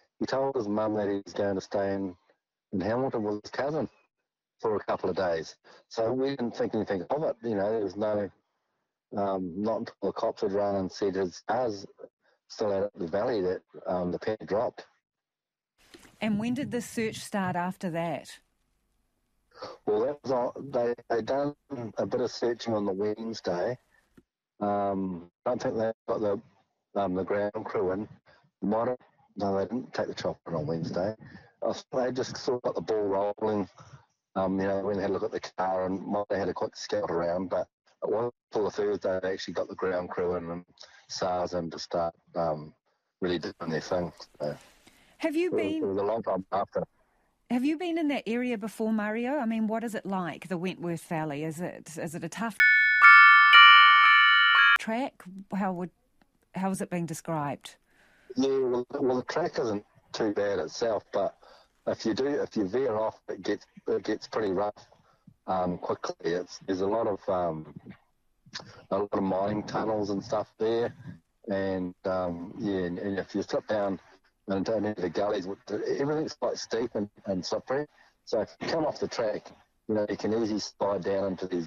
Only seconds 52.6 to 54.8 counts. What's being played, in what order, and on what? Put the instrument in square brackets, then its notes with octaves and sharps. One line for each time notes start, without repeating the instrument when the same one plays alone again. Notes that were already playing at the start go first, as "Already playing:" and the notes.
Already playing: [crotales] F#6 A6 C#7
D6 F6 A6 C#7
D6 F6 A#6 D7 F#7
E6 A6 D7
C#6 F6 G#6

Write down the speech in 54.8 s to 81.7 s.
track? How would how's it being described? Yeah, well, well, the track isn't too bad itself, but if you do, if you veer off, it gets it gets pretty rough um, quickly. It's there's a lot of um, a lot of mining tunnels and stuff there, and um, yeah, and, and, if you slip down and into the gullies, everything's quite steep and, and slippery. So if you come off the track, you know you can easily slide down into these